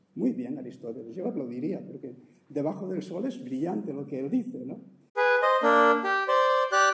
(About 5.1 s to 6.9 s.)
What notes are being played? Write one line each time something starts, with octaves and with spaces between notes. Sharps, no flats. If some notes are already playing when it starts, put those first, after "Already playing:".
G#4 B4
C5 D#5
A#3 D4
G4
C5 D5
G4 D5 F#6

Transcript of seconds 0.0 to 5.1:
Muy bien, Aristóteles, yo lo aplaudiría, porque debajo del sol es brillante lo que él dice, ¿no?